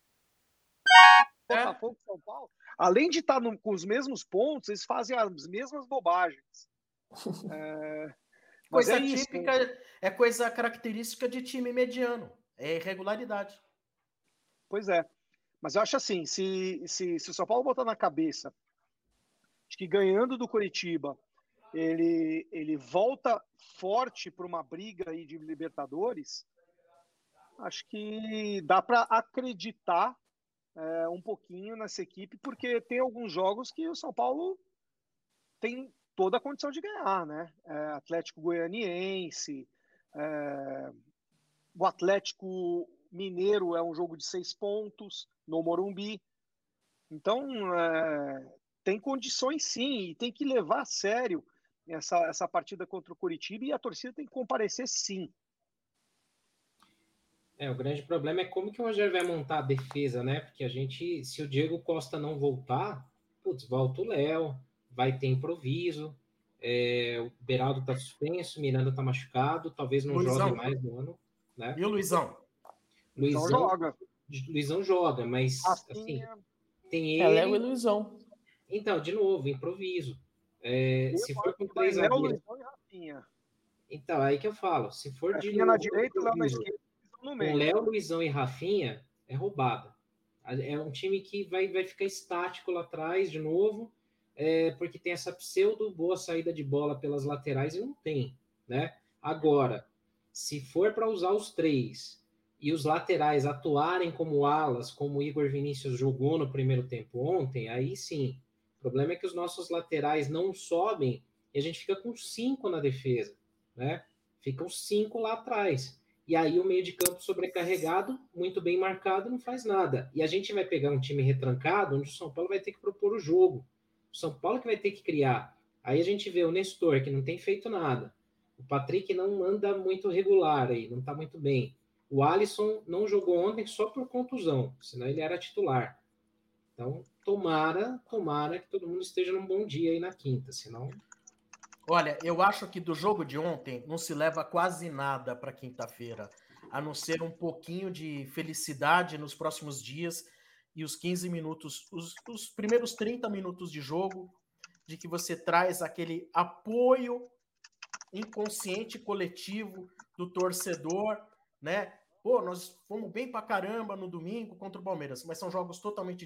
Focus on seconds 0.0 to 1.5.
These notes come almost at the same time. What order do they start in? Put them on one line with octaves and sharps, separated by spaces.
G6 F#5 A#5 C#6 G#5